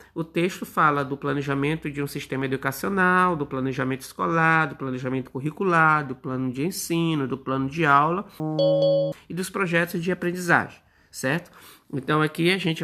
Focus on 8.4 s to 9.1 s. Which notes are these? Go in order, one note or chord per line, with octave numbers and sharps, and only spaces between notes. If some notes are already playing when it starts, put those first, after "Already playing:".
Already playing: D#3
C#5
C#5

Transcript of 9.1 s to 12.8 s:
e dos projetos de aprendizagem, certo? Então aqui a gente